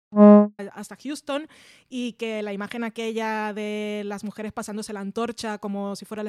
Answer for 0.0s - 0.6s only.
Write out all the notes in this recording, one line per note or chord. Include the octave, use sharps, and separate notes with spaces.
G#3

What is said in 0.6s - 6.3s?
hasta Houston y que la imagen aquella de las mujeres pasándose la antorcha como si fuera la